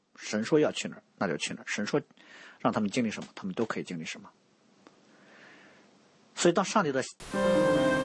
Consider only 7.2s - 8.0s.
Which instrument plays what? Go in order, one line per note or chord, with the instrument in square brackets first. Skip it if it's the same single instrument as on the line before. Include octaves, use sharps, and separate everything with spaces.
[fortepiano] G3 [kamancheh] C5
[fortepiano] F3
D#3
D3
C3